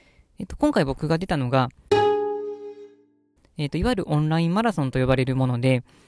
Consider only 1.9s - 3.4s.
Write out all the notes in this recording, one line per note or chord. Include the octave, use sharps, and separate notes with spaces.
G#4